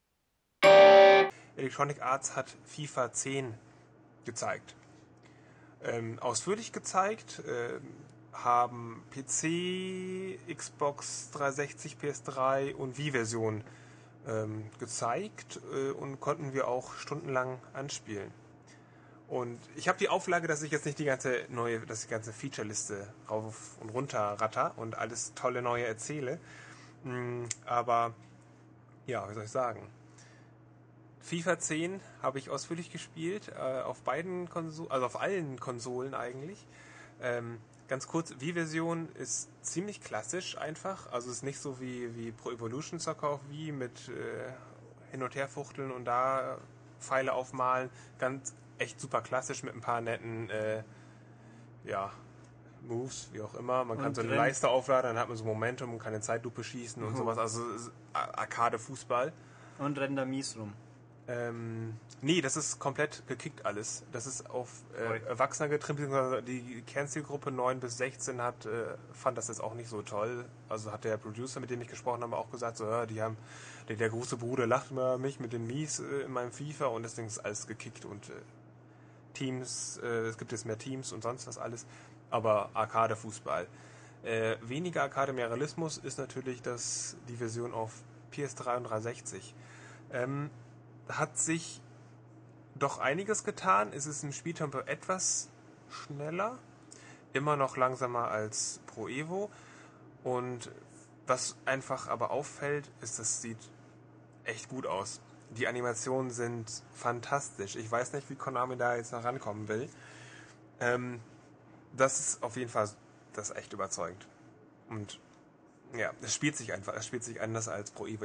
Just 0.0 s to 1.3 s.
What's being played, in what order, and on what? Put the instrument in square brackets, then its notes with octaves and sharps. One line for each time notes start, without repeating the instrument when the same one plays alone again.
[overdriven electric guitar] G4 C#5 [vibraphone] D5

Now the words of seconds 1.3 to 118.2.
Electronic Arts hat FIFA 10 gezeigt. Ähm, ausführlich gezeigt, ähm, haben PC, Xbox 360, PS3 und Wii-Version ähm, gezeigt äh, und konnten wir auch stundenlang anspielen. Und ich habe die Auflage, dass ich jetzt nicht die ganze neue, dass die ganze Featureliste rauf und runter ratter und alles tolle neue erzähle. Mm, Aber ja, wie soll ich sagen? FIFA 10 habe ich ausführlich gespielt, äh, auf beiden Konsolen, also auf allen Konsolen eigentlich. Ähm, ganz kurz, Wii-Version ist ziemlich klassisch einfach, also ist nicht so wie, wie Pro Evolution Soccer auf Wii mit äh, hin und her fuchteln und da Pfeile aufmalen. Ganz echt super klassisch mit ein paar netten äh, ja, Moves, wie auch immer. Man kann Und so eine rennt- Leiste aufladen, dann hat man so Momentum und kann eine Zeitlupe schießen und Mhm. sowas. Also Arcade-Fußball. und rennen da mies rum. Ähm, nee, das ist komplett gekickt alles. Das ist auf äh. Erwachsener getrimmt, beziehungsweise die Kernzielgruppe 9 bis 16 hat, äh, fand das jetzt auch nicht so toll. Also hat der Producer, mit dem ich gesprochen habe, auch gesagt, so, ja, die haben, der, der große Bruder lacht über mich mit den Mies äh, in meinem FIFA und deswegen ist alles gekickt und äh, Teams, äh, es gibt jetzt mehr Teams und sonst was alles, aber Arcade-Fußball. Äh, weniger Arcade, mehr Realismus ist natürlich das, die Version auf PS3 und 360. Ähm, hat sich doch einiges getan. Es ist im Spieltempo etwas schneller, immer noch langsamer als Pro Evo. Und was einfach aber auffällt, ist, das sieht echt gut aus. Die Animationen sind fantastisch. Ich weiß nicht, wie Konami da jetzt noch rankommen will. Ähm, das ist auf jeden Fall das ist echt überzeugend. Und ja, es spielt sich einfach, es spielt sich anders als Pro Evo.